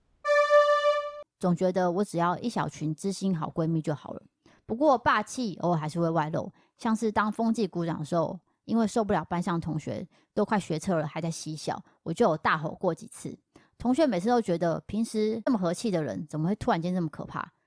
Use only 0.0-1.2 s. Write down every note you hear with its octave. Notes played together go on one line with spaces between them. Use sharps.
D5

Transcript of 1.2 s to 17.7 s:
总觉得我只要一小群知心好闺蜜就好了。不过霸气偶尔还是会外露，像是当风纪鼓掌的时候，因为受不了班上同学都快学车了还在嬉笑，我就有大吼过几次。同学每次都觉得平时这么和气的人，怎么会突然间这么可怕？